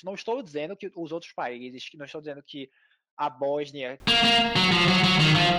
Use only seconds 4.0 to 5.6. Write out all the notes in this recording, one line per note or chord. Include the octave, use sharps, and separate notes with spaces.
A#3
A#3
F#3
F3
F#3
F#3
D#3
F3